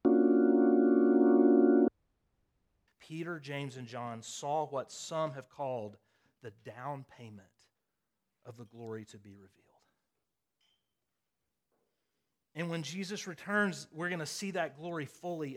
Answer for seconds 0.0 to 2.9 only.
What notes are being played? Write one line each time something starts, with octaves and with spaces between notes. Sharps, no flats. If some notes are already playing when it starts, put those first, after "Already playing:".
A#3 C#4 D4 F4 F#4